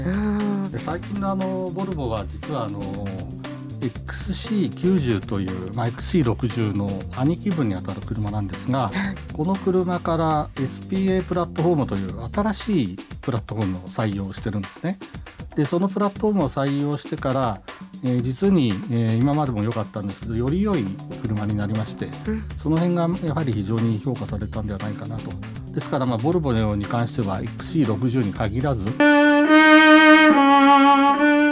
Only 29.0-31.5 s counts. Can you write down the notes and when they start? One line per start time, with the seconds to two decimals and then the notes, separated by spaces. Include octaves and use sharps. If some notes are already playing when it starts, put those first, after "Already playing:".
Already playing: D4
29.48 D#4
30.33 C#4
31.17 D4